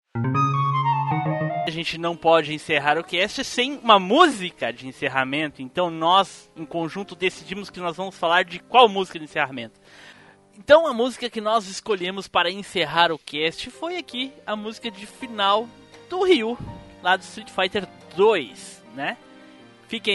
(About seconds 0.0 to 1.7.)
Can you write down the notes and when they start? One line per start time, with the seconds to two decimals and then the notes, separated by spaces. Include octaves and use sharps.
0.15 A#2
0.24 C3
0.34 C#3 D#6
0.53 C#6
0.72 C6
0.84 A#5
0.92 A5
1.05 A5
1.11 D#3 F#5
1.25 D#3 C#5
1.30 D#5
1.41 D#3
1.50 F5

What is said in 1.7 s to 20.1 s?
a gente não pode encerrar o cast sem uma música de encerramento. Então nós, em conjunto, decidimos que nós vamos falar de qual música de encerramento. Então a música que nós escolhemos para encerrar o cast foi aqui a música de final do Ryu, lá do Street Fighter 2, né? Fiquem